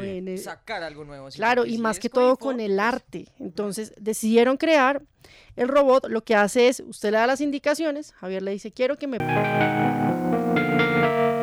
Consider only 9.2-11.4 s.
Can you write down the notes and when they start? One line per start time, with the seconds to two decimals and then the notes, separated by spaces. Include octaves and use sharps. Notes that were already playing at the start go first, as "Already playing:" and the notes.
Already playing: B2 D#3 G5
9.29 G#5
9.36 G#3
9.44 G5
9.60 D#4 F#5
9.84 B3
10.09 F3
10.33 A#3
10.56 D3 F5
10.79 A#3 F5
11.03 A#3 E5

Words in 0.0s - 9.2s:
en el- Sacar algo nuevo. Claro, y si más que todo info, con el arte. Entonces decidieron crear el robot. Lo que hace es, usted le da las indicaciones, Javier le dice, quiero que me